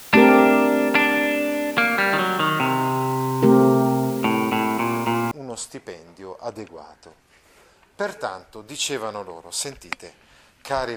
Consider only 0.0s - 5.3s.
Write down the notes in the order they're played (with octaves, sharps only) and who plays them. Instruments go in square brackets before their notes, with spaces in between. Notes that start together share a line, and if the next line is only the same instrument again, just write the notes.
[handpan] A3 C4 G4 A#4 [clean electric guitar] D4
[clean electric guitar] D4
A#3
G3
D#3
F#3
D#3
C3
[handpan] A3 C4 G4 A#4
[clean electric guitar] A2
A2
A#2
A#2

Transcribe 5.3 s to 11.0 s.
uno stipendio adeguato. Pertanto dicevano loro, sentite, cari